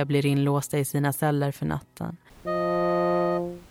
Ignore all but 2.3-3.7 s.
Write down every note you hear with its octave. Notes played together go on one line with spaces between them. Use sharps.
F3 D#5